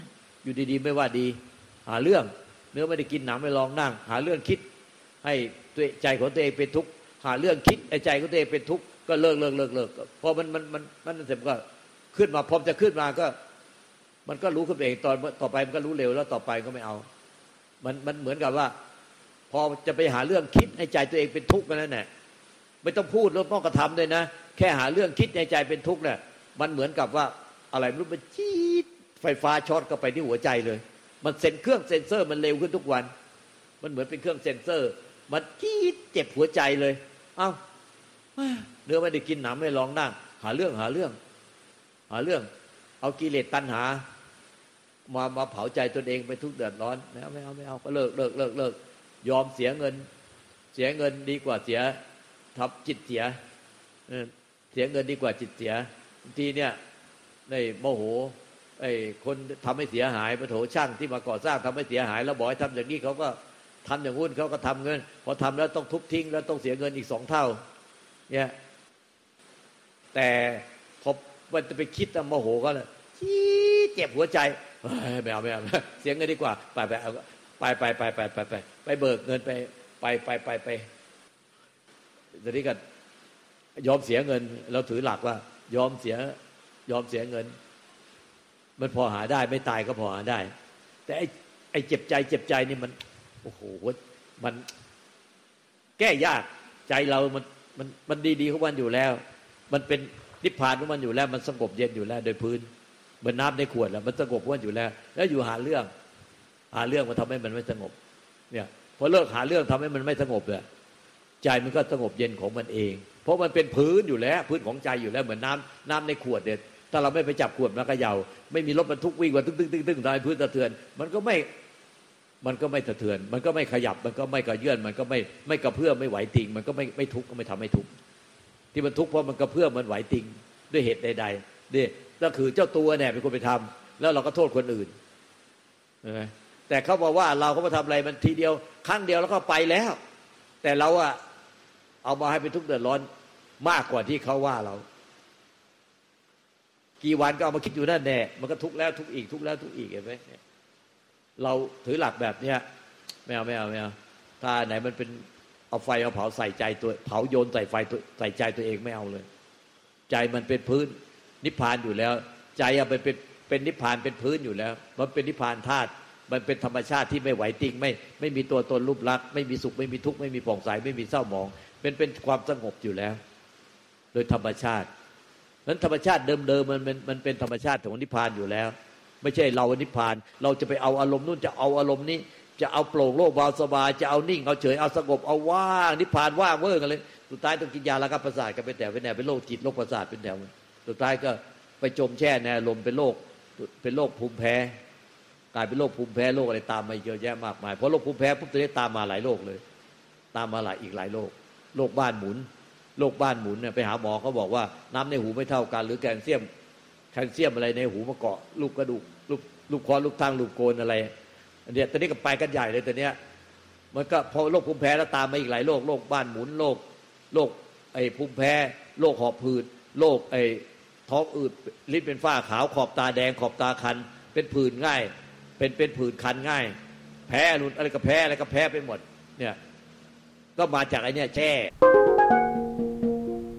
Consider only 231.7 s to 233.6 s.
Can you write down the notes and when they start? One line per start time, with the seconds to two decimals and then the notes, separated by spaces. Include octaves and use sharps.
231.82 D#4 C5
231.94 G#4
232.06 F#4 A#4
232.18 G#5
232.30 A#3 F#5
232.55 A#3
232.79 A#3
233.03 A#3
233.27 F4